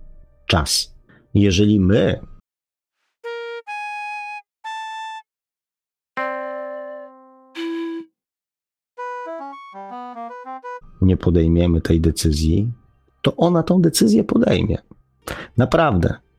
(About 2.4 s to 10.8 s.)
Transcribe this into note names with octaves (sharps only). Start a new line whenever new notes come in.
A#4
G#5
A5
C4 D5
E4
B4
E4
C#4
C#6
G3
B3
A#3
B4
C4
B4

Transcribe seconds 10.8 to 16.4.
nie podejmiemy tej decyzji, to ona tą decyzję podejmie. Naprawdę.